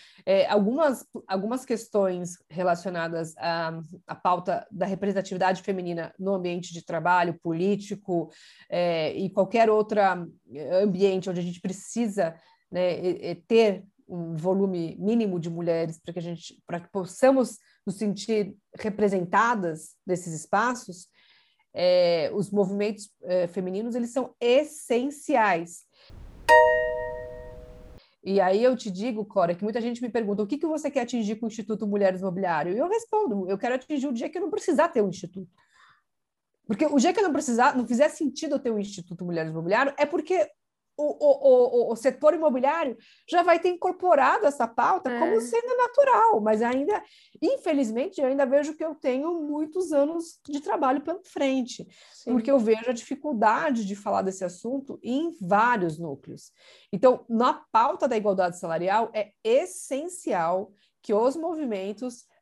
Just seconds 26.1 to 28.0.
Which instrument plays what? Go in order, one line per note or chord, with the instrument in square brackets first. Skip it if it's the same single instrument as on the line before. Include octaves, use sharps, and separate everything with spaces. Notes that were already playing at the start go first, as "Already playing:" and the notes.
[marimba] B4 D#5 [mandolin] A#5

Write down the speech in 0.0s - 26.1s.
É, algumas, algumas questões relacionadas à, à pauta da representatividade feminina no ambiente de trabalho, político é, e qualquer outro ambiente onde a gente precisa né, ter um volume mínimo de mulheres para que a gente para que possamos nos sentir representadas nesses espaços é, os movimentos é, femininos eles são essenciais